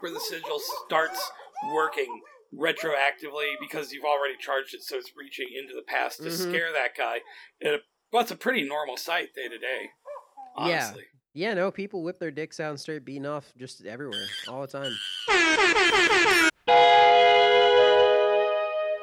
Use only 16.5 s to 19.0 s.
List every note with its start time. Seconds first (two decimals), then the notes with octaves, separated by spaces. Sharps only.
16.68 G#4 B4 F5
17.78 D#5